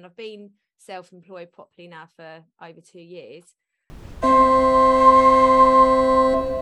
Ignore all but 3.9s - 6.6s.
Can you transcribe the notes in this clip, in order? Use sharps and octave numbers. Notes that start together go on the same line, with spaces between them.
C4 C5 E5 C6